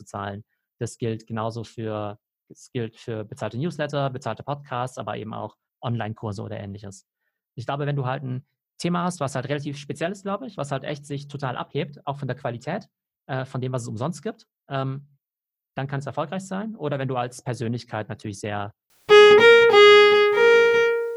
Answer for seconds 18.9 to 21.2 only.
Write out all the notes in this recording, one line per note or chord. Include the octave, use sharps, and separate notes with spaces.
G#4
A#4
G#4
A#4